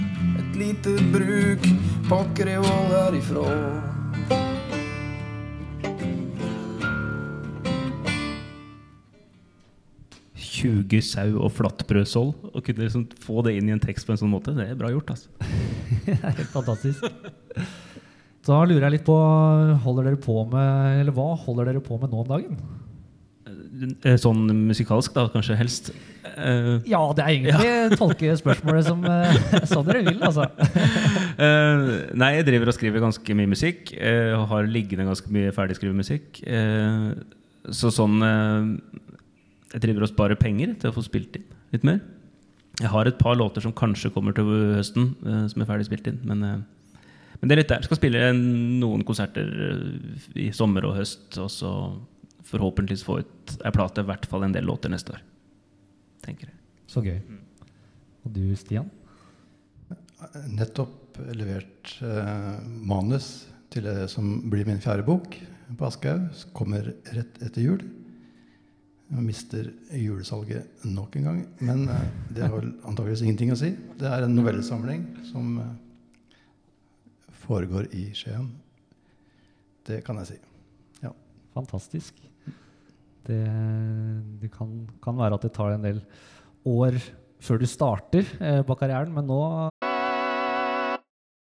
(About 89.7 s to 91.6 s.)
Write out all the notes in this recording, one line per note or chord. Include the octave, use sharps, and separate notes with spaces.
B3 C#4 F#4 E5